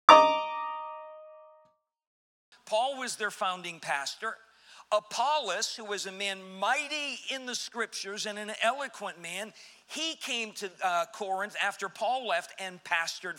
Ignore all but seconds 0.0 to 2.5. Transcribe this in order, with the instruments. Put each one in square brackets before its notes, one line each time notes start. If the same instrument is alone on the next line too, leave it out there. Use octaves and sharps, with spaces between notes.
[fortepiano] D#5 A#5 D6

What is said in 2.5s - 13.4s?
Paul was their founding pastor. Apollos, who was a man mighty in the scriptures and an eloquent man, he came to uh, Corinth after Paul left and pastored